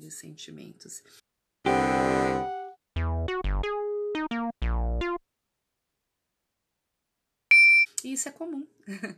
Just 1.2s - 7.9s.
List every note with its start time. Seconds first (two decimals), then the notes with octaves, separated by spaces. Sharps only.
1.66 C2 D3 B3 C4 G4 F#5
2.96 E2
3.28 F#4
3.44 G1
3.63 G#4
4.15 D#4
4.31 A#3
4.62 A#1
5.01 F4
7.51 D7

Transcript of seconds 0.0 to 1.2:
de sentimentos.